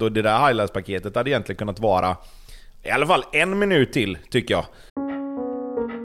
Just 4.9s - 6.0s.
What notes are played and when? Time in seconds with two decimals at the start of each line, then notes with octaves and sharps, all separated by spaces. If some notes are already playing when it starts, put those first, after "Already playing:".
4.97 C#4
5.37 B3
5.77 A#3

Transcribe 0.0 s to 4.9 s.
Och det där highlights-paketet hade egentligen kunnat vara i alla fall en minut till, tycker jag.